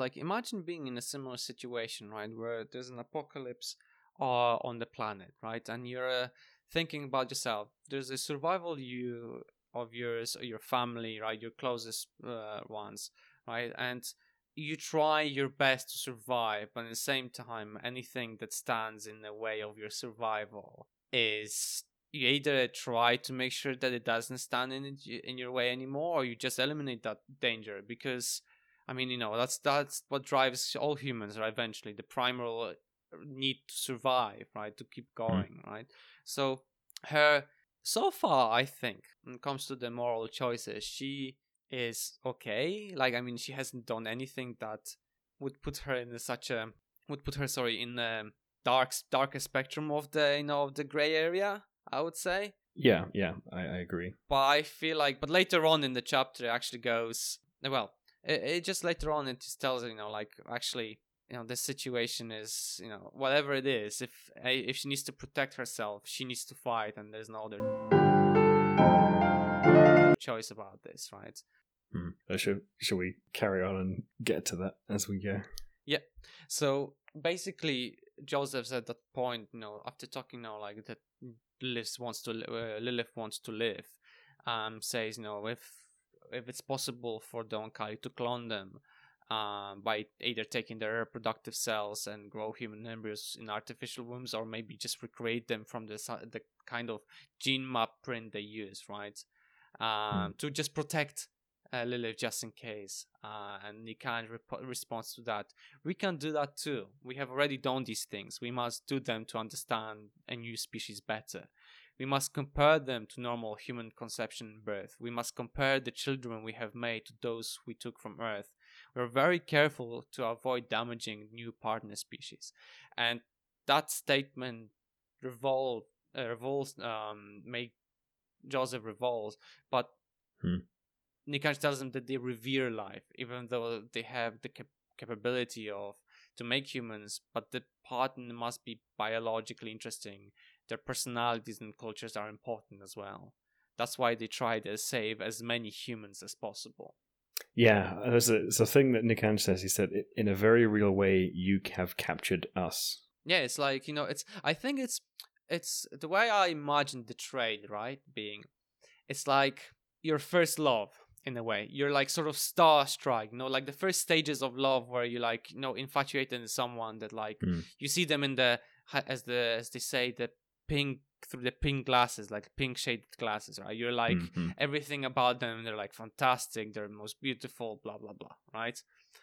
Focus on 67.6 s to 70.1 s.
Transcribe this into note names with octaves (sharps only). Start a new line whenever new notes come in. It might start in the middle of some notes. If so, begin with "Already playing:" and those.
Already playing: A2 C4
G2 D3 F3 G4
A4
F2 C3 G3 C4 D#4 G5
F5
D3 F3 A3 D4 F5
D#5
F5
F5